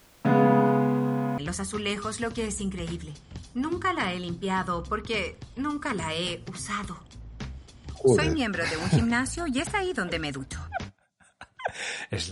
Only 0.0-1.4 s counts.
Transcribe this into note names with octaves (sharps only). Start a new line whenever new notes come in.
C#3 G#3 B3